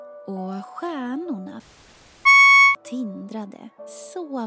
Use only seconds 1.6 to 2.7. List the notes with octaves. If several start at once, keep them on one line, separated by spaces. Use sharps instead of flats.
C#6